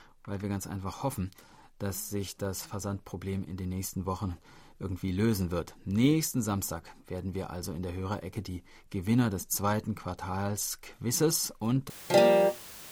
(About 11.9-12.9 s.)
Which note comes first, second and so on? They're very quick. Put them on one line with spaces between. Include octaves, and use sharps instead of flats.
F3 G3 A#3